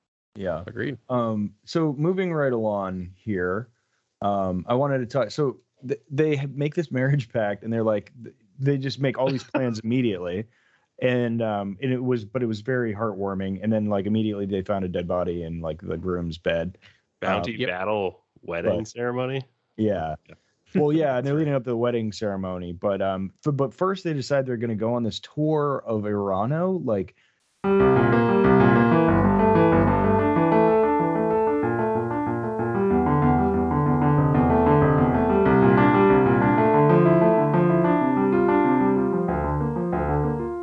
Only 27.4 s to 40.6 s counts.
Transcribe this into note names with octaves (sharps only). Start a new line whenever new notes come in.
G3
C2
A#2
A#3
G3
C2
A#2
A#3
E3
G1
G2
A3
E3
G1
G2
A3
D4
E3
A3
A4
D4
E3
A3
A4
D4
A#2
A3
A#2
D4
A#2
A3
A#2
G3
E2
D3
E2
G3
E2
D3
E2
D3
F1
E2
A3
D3
F1
E2
A3
G3
C2
A#2
D4
G3
C2
A#2
D4
A3
D3
F3
E4
A3
D3
F3
E4
D4
C3
G3
F4
D4
C3
G3
F4
F3
D2
D3
A#3
F3
D2
D3
A#3
F4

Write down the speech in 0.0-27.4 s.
Yeah. Agreed. Um, so moving right along here, um, I wanted to talk. So th- they make this marriage pact, and they're like, th- they just make all these plans immediately, and um, and it was, but it was very heartwarming. And then like immediately they found a dead body in like the groom's bed. Bounty yep. battle wedding Right. ceremony. Yeah. Yeah. Well, yeah, and they're leading up to the wedding ceremony, but um, f- but first they decide they're going to go on this tour of E'ronoh, like,